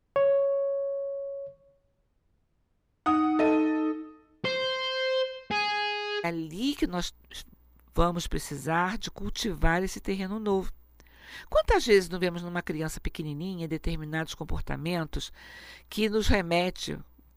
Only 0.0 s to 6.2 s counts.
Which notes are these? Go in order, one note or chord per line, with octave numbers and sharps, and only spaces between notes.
C#5
D#4 F#5 D#6
A4 D#5 D#7
C5
G#4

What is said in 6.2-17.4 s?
ali que nós vamos precisar de cultivar esse terreno novo. Quantas vezes não vemos numa criança pequenininha determinados comportamentos que nos remete,